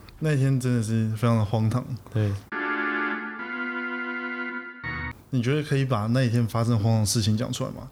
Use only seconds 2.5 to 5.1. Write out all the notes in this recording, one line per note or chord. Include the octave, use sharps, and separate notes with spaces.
A3 D4 F4 F#4 G#4
B3 F4
D#2 B2 A#5 C#6